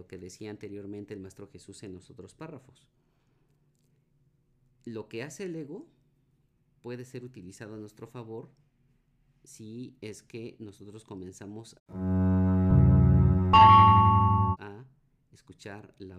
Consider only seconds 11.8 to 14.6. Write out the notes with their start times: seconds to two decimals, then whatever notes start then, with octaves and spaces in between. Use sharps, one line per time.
11.92 F#2
12.70 D2 C3 E3
13.53 E2 G#2 A5 C#6 F7